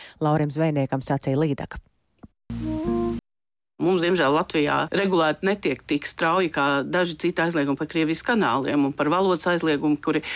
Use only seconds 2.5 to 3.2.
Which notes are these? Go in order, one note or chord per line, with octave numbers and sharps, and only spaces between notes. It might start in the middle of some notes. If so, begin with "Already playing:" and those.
Already playing: A#1 A#3
D#4
G#1 G#2 D#3 A#3 F4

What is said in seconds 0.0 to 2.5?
Laurim Zvejniekam sacīja Līdaka.